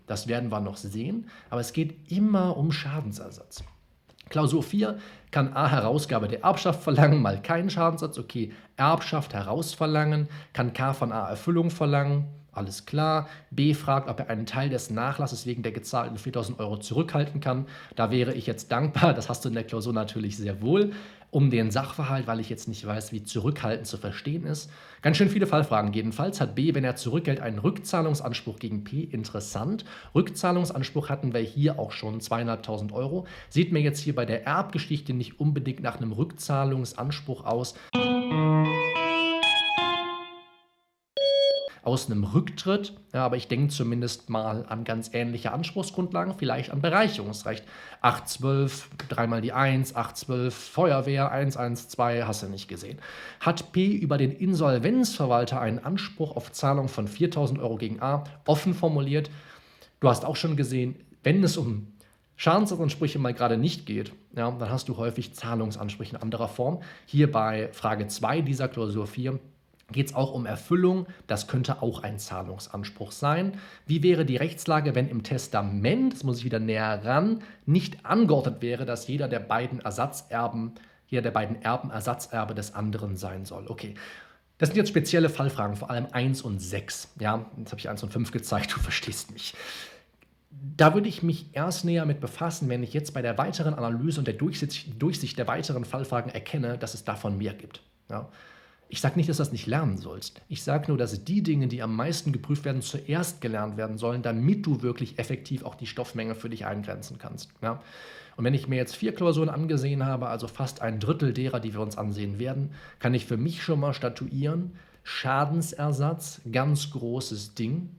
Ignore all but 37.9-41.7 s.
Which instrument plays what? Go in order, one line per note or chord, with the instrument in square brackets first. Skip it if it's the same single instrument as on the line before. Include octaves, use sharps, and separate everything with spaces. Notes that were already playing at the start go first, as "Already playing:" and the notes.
[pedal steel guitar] B3
D#3
B4
E4
G#5
F4
[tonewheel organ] C#5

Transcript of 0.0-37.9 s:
Das werden wir noch sehen, aber es geht immer um Schadensersatz. Klausur 4 kann A Herausgabe der Erbschaft verlangen, mal keinen Schadensersatz, okay, Erbschaft herausverlangen, kann K von A Erfüllung verlangen, alles klar. B fragt, ob er einen Teil des Nachlasses wegen der gezahlten 4000 Euro zurückhalten kann. Da wäre ich jetzt dankbar, das hast du in der Klausur natürlich sehr wohl, um den Sachverhalt, weil ich jetzt nicht weiß, wie zurückhaltend zu verstehen ist. Ganz schön viele Fallfragen. Jedenfalls hat B, wenn er zurückgelt, einen Rückzahlungsanspruch gegen P. Interessant. Rückzahlungsanspruch hatten wir hier auch schon zweieinhalbtausend Euro. Sieht mir jetzt hier bei der Erbgeschichte nicht unbedingt nach einem Rückzahlungsanspruch aus,